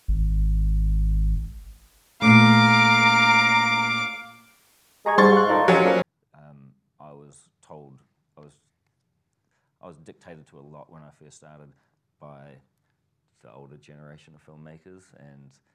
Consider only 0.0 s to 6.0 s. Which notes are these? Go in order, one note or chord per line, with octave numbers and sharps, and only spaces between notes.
G#1
A#2 A3 F5 A#5 D6
G#3 G#4 A#5 C#6 G#6
G#2 G3 C6 C#6 A6
F5 F#6
A#2 D#4 A4 A#4 F5
F#3 C#4
F3 G3 A#3